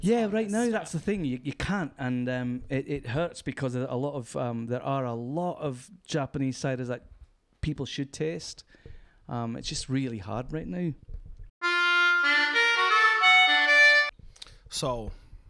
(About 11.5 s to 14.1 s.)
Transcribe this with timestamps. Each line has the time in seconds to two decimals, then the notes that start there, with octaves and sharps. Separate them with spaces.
11.63 F4
12.24 D4
12.54 A#4
12.77 F#4
12.90 A4
13.22 F#5
13.48 D4
13.67 D5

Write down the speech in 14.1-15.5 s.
So,